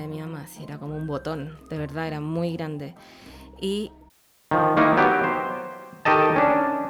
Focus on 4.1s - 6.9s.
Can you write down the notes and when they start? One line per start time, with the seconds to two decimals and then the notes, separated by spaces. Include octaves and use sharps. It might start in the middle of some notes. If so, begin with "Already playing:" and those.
4.51 D#3 F3
4.77 D#3 A#3 D#4 E4
4.97 F#3 B3 G4
5.24 C5
6.05 D#3 G4 A4 D#5 A5
6.36 C#4 D4